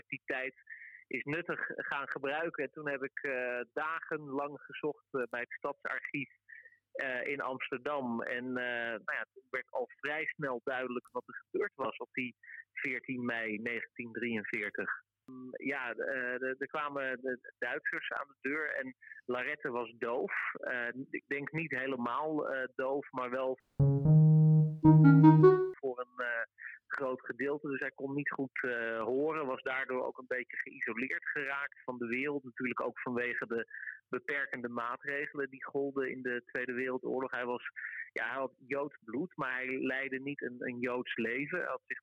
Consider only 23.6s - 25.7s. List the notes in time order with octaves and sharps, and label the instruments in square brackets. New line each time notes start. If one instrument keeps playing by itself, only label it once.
[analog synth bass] C#3
D#3
[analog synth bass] D#3 [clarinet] D#4
[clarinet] C#4
D#4
F#4